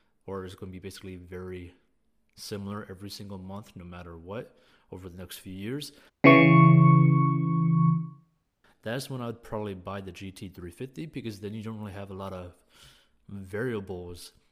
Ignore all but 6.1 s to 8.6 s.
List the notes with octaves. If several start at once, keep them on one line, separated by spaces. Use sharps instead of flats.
C#3 E3 C#6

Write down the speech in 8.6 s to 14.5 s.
that's when I'd probably buy the GT350 because then you don't really have a lot of variables